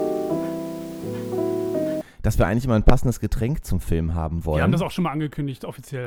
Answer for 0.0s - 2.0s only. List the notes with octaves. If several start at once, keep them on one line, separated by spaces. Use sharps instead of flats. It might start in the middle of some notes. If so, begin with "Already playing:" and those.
Already playing: D#3 F#3 A3 C4 D#4 F#4 G4 A4
E3 G3 C4 E4
A2 F#3 B3
F#4
E4
D#3 G3 C4 D#4